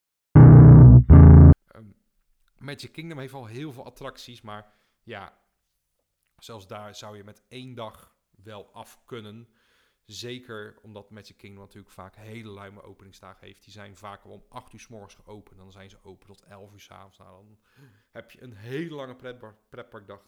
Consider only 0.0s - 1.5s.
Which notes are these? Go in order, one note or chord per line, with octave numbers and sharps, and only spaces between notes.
C2 B2 D#3
E2 C#3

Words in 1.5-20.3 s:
Um, Magic Kingdom heeft al heel veel attracties, maar ja, zelfs daar zou je met één dag wel af kunnen. Zeker omdat Magic Kingdom natuurlijk vaak hele luime openingsdagen heeft. Die zijn vaak om 8 uur s morgens geopend. Dan zijn ze open tot 11 uur s avonds. Nou, dan heb je een hele lange pretparkdag.